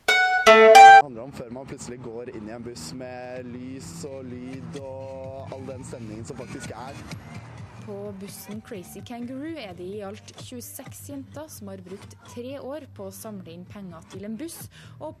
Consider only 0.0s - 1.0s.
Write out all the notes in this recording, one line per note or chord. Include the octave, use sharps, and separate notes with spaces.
F#5
A3
G5